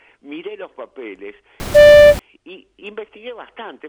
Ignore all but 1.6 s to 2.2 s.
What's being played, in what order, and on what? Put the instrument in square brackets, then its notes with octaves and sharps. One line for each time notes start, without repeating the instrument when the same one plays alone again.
[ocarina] D5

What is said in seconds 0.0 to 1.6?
miré los papeles